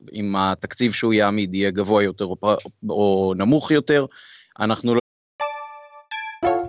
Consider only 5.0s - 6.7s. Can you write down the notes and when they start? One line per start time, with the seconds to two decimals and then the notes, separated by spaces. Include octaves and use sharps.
5.40 D5 A5 D6
6.11 A5 G#6 D7
6.43 E4 F4 A4 C#5 F5 F#5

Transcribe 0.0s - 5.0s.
אם התקציב שהוא יעמיד יהיה גבוה יותר או, או נמוך יותר, אנחנו לא